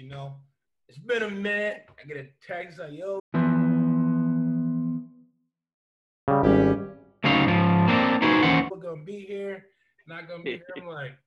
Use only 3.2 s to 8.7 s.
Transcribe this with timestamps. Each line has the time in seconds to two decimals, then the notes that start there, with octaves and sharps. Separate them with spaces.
3.34 E3 F3 B3
6.28 C#3 G3
6.43 G#1 G3 C#4 G4
7.24 D2 C#3 F#3 D#4 F5
7.46 G#2 F3
7.88 A#3 C4 D4
8.22 D#4 E4 F#4 G#4 B4 C5
8.43 D#2 E3 C#4 C5 F#5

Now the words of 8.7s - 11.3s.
we're gonna be here." Not gonna be here. I'm like,